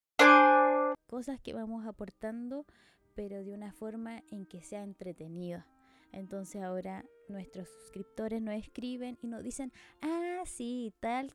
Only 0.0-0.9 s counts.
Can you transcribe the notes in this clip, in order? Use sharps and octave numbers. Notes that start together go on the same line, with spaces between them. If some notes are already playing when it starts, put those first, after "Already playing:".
D4 C5 G#5 D6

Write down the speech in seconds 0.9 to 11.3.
cosas que vamos aportando, pero de una forma en que sea entretenida. Entonces ahora nuestros suscriptores nos escriben y nos dicen, ah, sí, tal